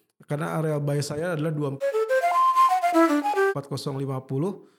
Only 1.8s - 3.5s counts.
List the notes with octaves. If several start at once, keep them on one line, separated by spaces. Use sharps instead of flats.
C#5
A4
C5
F5
C6
C6
F#5
F5
E4
D4
G#5
G4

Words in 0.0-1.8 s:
karena areal buy saya adalah 24050.